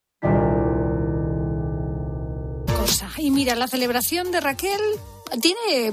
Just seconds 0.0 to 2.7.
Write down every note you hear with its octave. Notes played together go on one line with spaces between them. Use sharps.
D#1 C2 D#3 D4 E4 B6